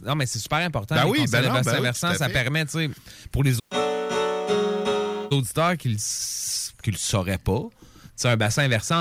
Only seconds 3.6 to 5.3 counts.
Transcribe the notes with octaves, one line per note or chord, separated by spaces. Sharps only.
F#3 B3 D4 F#4 A4
F#3 B3 D4 F#4 A4
G#2 F#3 C#4 G#4
G#2 F#3 C#4 G#4